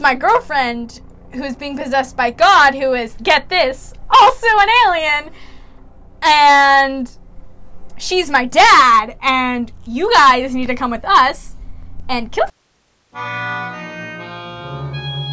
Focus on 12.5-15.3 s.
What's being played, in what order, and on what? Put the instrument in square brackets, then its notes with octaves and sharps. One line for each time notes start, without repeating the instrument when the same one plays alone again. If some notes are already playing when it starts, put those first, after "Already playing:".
[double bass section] A#1 [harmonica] B3 D4
[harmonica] D#4
F3
[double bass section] D2 C#3
[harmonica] G#5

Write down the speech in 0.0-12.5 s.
my girlfriend." Who's being possessed by God, who is, get this, also an alien, and she's my dad, and you guys need to come with us and kill